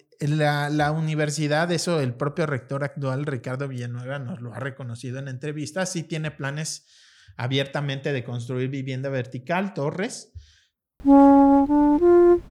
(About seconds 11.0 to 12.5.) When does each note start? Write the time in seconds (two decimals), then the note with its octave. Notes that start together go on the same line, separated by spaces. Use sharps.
11.05 C#4
11.68 D4
12.00 F4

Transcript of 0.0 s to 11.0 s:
la, la, universidad, eso el propio rector actual, Ricardo Villanueva, nos lo ha reconocido en entrevistas, sí tiene planes abiertamente de construir vivienda vertical, torres,